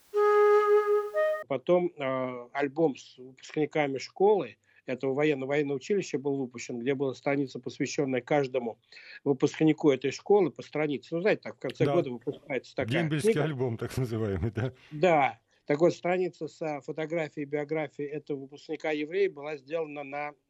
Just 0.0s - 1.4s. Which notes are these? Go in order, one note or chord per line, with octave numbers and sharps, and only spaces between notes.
G#4
D#5